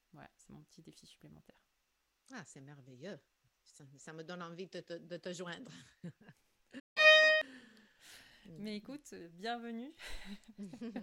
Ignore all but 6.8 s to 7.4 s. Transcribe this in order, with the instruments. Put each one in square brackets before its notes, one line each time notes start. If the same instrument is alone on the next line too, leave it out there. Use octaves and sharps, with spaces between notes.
[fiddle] D#5